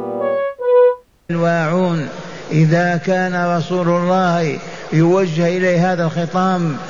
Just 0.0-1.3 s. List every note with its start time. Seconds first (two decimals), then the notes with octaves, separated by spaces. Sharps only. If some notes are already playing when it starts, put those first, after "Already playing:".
Already playing: A#2 G3 B3
0.20 C#5
0.61 B4